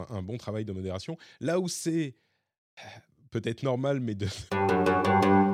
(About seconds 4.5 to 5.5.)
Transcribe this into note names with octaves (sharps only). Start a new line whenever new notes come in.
G2
F#2
F#2
G2
G2